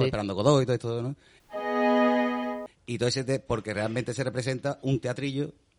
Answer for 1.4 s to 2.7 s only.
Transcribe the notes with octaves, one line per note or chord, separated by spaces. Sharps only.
B3 G#4 D#5